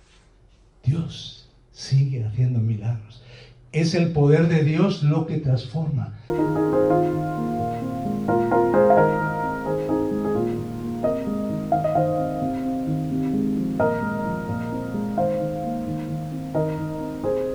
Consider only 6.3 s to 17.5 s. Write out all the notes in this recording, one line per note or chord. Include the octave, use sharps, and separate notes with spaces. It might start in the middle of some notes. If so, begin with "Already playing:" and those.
Already playing: D#3 F4 A#4
D#4 G#4
D#3
D#4 G#4
C4
G#4 C5
D#3 F4
D#3
A#3
A#2
C4
G#3
A#2 F4 A#4
C4 F4 A#4
G#3 G#4 C5
F5
D#3 A#4 D#5
D#3
C4
D#3 G#4 C5
C4 D#4 G#4
G#3
G#4
A#2 F4
A#2
A#3
C3 A#4 D#5
G#3
D#3
D#3 F5
D#5
D#3 C5 F5
C4
C3
C4
D#3
C3
G#3
F3
A#2 A#4 D#5
G#3
F3
A#2
C4
G#3
D#3 C5 F5
D#3
A#3
D#3
D#3
C4
D#3 A#4 D#5
D#3
C4
C3 G#4 C5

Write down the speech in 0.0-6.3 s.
Dios sigue haciendo milagros. Es el poder de Dios lo que transforma.